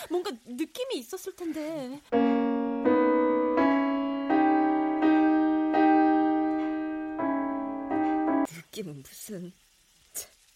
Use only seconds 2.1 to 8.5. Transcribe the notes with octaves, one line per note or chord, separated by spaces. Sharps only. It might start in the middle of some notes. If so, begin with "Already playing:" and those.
A#3 C#4
B3 D#4
C#4 E4
D#4 G4
D#4 G4
D#4 G4
C#4 E4
D#4 G4
C#4 E4